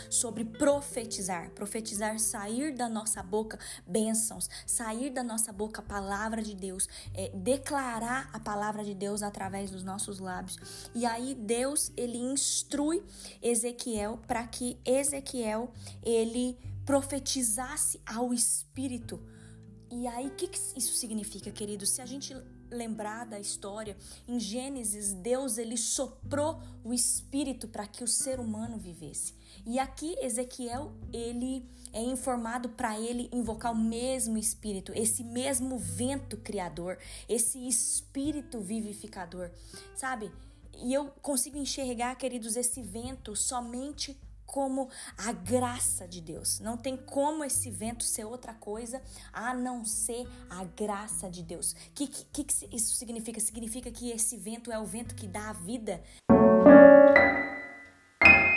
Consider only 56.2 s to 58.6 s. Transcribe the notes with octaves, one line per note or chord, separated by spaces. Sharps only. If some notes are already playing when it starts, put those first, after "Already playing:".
F#3 A3
C#4 D4
B6
C7 D#7